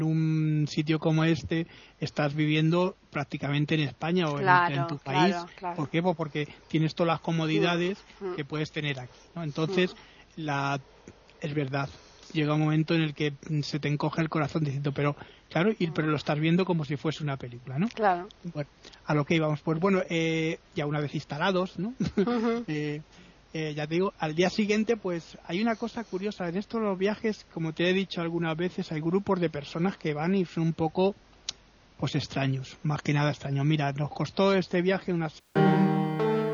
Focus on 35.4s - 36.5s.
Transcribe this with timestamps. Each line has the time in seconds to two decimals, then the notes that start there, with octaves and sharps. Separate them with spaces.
35.56 D#3 G3
35.66 F#3
35.72 G3
36.19 A3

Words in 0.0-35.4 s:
un sitio como este estás viviendo prácticamente en España o en, tu país ¿por qué? Pues porque tienes todas las comodidades mm, mm. que puedes tener aquí ¿no? entonces mm. la es verdad llega un momento en el que se te encoge el corazón diciendo, pero claro, y, pero lo estás viendo como si fuese una película, ¿no? Claro. Bueno, a lo que íbamos, pues bueno, eh, ya una vez instalados, ¿no? Eh, eh, ya te digo, al día siguiente, pues hay una cosa curiosa. En estos los viajes, como te he dicho algunas veces, hay grupos de personas que van y son un poco, pues extraños, más que nada extraños. Mira, nos costó este viaje unas